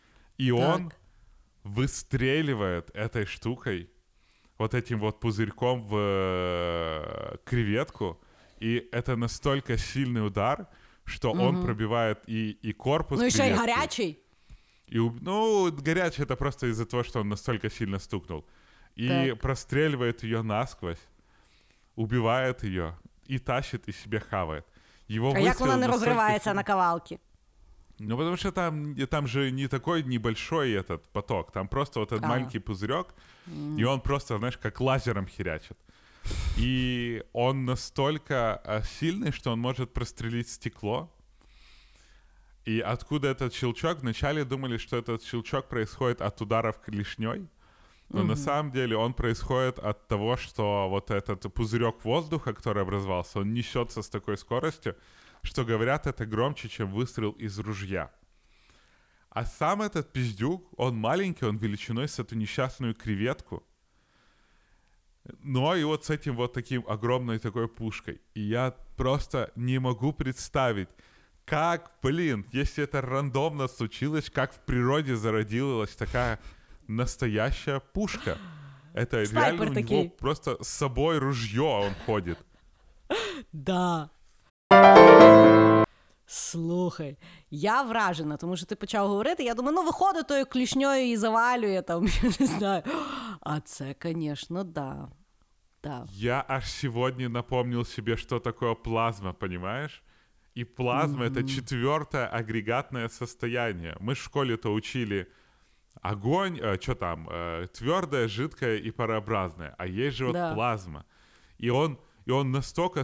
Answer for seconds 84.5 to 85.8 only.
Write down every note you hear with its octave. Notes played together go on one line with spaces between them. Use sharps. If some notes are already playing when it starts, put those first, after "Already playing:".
G3 D5 F5
E5 G5
E3 A4 C5
A#4 D5
A2 C5 E5
A2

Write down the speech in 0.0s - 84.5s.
И так. он выстреливает этой штукой, вот этим вот пузырьком в э, креветку, и это настолько сильный удар, что угу. он пробивает и, и корпус Ну, еще и горячий. И, ну, горячий это просто из-за того, что он настолько сильно стукнул. И так. простреливает ее насквозь, убивает ее и тащит и себе хавает. Его а як вона не разрывается на кавалки? Ну, потому что там, там же не такой небольшой этот поток. Там просто вот этот а. маленький пузырек, mm. и он просто, знаешь, как лазером херячит. И он настолько э, сильный, что он может прострелить стекло. И откуда этот щелчок? Вначале думали, что этот щелчок происходит от ударов клешней. Но mm-hmm. на самом деле он происходит от того, что вот этот пузырек воздуха, который образовался, он несется с такой скоростью, что говорят это громче, чем выстрел из ружья. А сам этот пиздюк, он маленький, он величиной с эту несчастную креветку. Но и вот с этим вот таким огромной такой пушкой. И я просто не могу представить, как, блин, если это рандомно случилось, как в природе зародилась такая настоящая пушка. Это Снайпер реально у такий. него просто с собой ружье он ходит. Да.